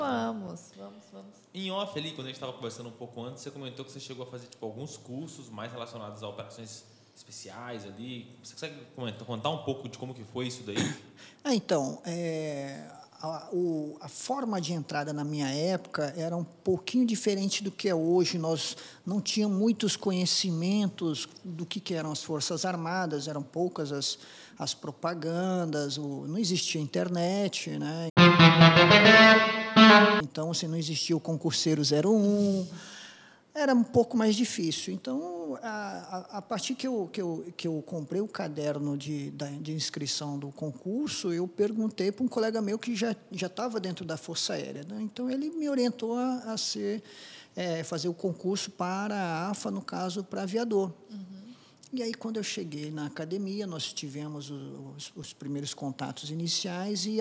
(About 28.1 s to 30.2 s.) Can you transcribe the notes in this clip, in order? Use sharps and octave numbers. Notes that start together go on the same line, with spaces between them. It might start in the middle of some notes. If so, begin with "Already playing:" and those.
F3
E3
E3
F3
G#3
A3
A3
G#3